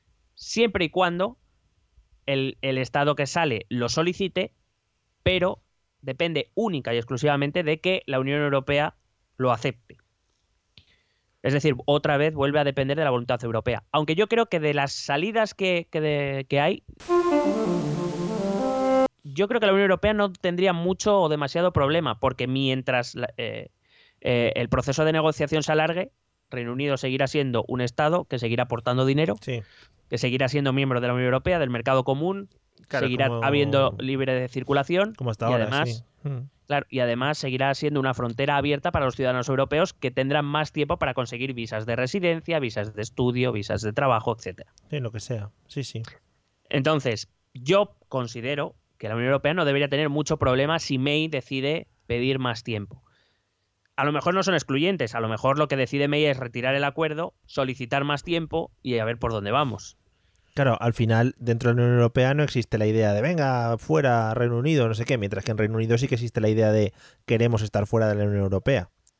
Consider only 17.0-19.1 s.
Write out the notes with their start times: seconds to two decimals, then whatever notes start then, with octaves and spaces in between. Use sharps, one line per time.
17.10 F4
17.22 F4
17.31 D4
17.46 G3
17.53 A3
17.66 F3
17.80 D3
17.95 F3
18.11 D3
18.17 F3
18.28 A3
18.38 G3
18.59 C4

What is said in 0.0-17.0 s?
siempre y cuando el, Estado que sale lo solicite, pero depende única y exclusivamente de que la Unión Europea lo acepte. Es decir, otra vez vuelve a depender de la voluntad europea. Aunque yo creo que de las salidas que, hay,